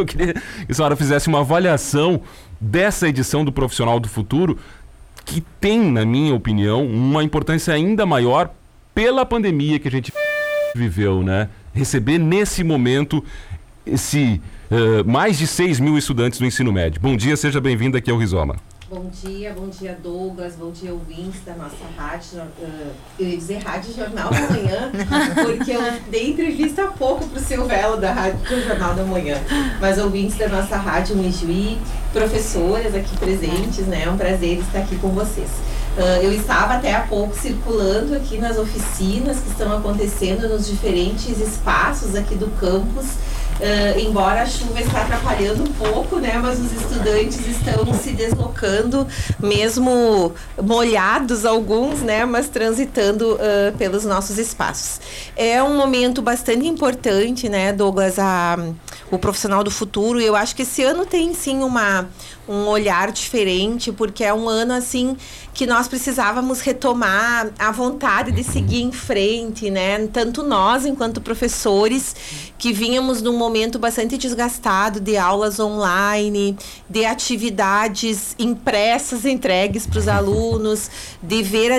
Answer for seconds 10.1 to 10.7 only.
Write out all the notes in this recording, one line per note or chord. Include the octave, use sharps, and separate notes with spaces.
D5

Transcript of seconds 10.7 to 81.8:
viveu, né? Receber nesse momento esse uh, mais de 6 mil estudantes do ensino médio. Bom dia, seja bem-vindo aqui ao Rizoma. Bom dia, bom dia Douglas, bom dia ouvintes da nossa rádio, uh, eu ia dizer Rádio Jornal da Manhã, porque eu dei entrevista há pouco para o seu Velo da Rádio Jornal da Manhã, mas ouvintes da nossa rádio Mijuí, professoras aqui presentes, né, é um prazer estar aqui com vocês. Uh, eu estava até há pouco circulando aqui nas oficinas que estão acontecendo nos diferentes espaços aqui do campus, uh, embora a chuva está atrapalhando um pouco, né, mas os estudantes estão se deslocando, mesmo molhados alguns, né, mas transitando uh, pelos nossos espaços. É um momento bastante importante, né, Douglas, a, o profissional do futuro. Eu acho que esse ano tem sim uma um olhar diferente, porque é um ano assim que nós precisávamos retomar a vontade de seguir em frente, né? Tanto nós, enquanto professores, que vínhamos num momento bastante desgastado de aulas online, de atividades impressas entregues para os alunos, de ver a